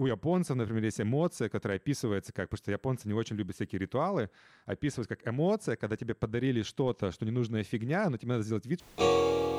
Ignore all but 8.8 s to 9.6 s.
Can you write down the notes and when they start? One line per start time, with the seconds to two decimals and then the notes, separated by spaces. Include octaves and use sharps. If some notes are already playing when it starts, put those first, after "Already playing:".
8.98 E2 B2 A#3 C#4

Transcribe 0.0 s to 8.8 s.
у японцев, например, есть эмоция, которая описывается как, потому что японцы не очень любят всякие ритуалы, описывать как эмоция, когда тебе подарили что-то, что ненужная фигня, но тебе надо сделать вид,